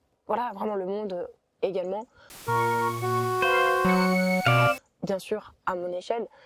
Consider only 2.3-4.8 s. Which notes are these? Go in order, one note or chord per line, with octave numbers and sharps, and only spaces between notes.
A#2 A#4 C#6
F#4
B4 C5 F5 C6
F#3 F#5 C#7
B2 C4 D5 F5 E7